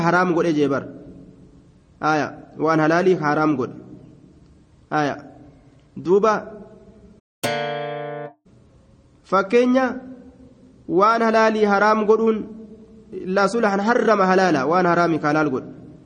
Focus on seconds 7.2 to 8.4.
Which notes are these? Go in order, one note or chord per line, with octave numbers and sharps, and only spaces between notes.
D3 A#3